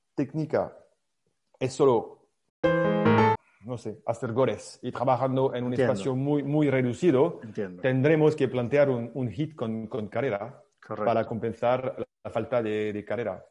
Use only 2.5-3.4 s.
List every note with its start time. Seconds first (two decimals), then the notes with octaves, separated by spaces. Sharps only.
2.63 E3 C5
2.84 G#3
3.05 A2 A#4
3.18 A4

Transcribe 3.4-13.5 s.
no sé, hacer goles y trabajando en un espacio muy, muy reducido, tendremos que plantear un, hit con, con carrera para compensar la falta de, carrera.